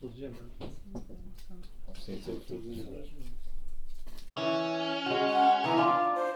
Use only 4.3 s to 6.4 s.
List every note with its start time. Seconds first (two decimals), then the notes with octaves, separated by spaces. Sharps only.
4.37 E3 C#4
5.06 G#3 F#4
5.29 F#5
5.64 E3 B3 A#5
5.78 D4 F4 D6
6.15 C5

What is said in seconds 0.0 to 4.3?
Legendados. Sim, São todos legendados.